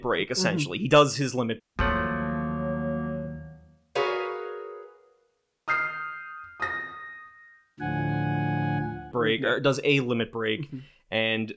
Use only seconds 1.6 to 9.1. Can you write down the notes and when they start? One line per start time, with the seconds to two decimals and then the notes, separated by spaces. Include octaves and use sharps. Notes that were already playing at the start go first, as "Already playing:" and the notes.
1.79 D#2 F3 F#3 A3 A#3 F#5
3.95 F#4 G#4 A#4 B4 C#5 F5
5.68 D#6 F6 G6 C7
6.60 D#6 A#6
7.80 D2 A2 D3 F3 F#5 G#5